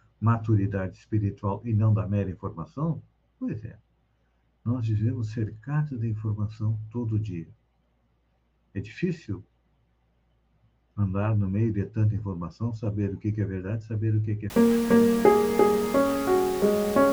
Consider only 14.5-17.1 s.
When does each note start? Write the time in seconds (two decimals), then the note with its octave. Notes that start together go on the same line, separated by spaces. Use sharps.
14.56 A#3
14.90 A#3
15.25 G#4
15.59 G#4
15.94 C#4
16.27 F#4
16.62 G#3
16.96 C#4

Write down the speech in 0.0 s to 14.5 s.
maturidade espiritual e não da mera informação? Pois é. Nós vivemos cercados de informação todo dia. É difícil andar no meio de tanta informação, saber o que é verdade, saber o que é